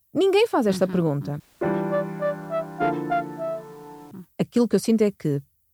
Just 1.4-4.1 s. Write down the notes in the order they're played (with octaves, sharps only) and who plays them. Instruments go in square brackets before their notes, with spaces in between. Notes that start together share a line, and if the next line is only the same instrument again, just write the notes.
[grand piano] E3 G3 D4 F4
[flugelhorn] D5
D5
E5
[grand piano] D3 F3 A#3 E4 A4 [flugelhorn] F5
[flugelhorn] F5
E5